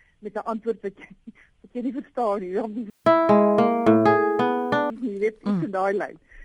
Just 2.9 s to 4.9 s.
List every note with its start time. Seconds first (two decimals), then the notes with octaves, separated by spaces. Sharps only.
3.06 E4
3.29 G#3
3.58 A#3
3.86 A2
4.05 G#4
4.39 B3
4.72 D4